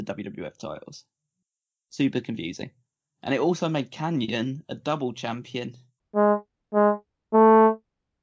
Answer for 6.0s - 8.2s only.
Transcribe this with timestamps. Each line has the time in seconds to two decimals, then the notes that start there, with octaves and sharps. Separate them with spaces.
6.16 G#3
6.74 G#3
7.33 A3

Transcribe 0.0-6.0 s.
the WWF titles. Super confusing. And it also made Kanyon a double champion